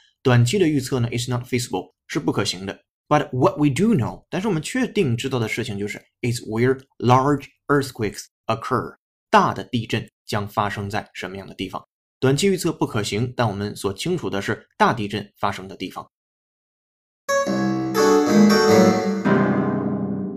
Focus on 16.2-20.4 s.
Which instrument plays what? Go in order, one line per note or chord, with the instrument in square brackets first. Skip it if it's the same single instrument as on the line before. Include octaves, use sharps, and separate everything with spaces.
[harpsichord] C#5
C2
D4 F#4 G#4 A4
A#2 D#3 G#3
F#4 A4 D#5 G5
A2 F#3 G3 A#3
[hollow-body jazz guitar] G2 C3 D#3 G3 G#3